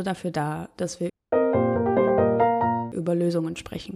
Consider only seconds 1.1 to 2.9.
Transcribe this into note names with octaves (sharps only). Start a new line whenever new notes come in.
C4 A#4 D#5
A#2 G4 C5
A#2 A#4
G4
G3 G4 C5
G4 C5
A#2 A#4 D#5
A#3 F5 A#5
A#2 F5 A#5